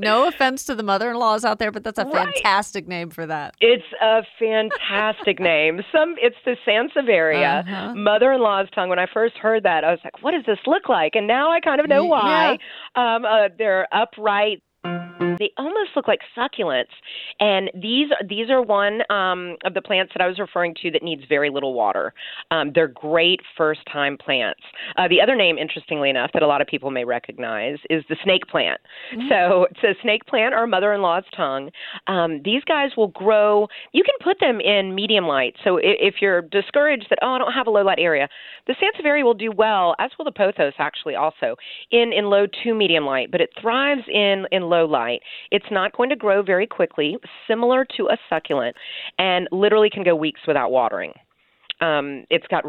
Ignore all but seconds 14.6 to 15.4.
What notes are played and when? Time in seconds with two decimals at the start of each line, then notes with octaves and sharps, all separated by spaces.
14.84 F3 F4
15.21 F3 F4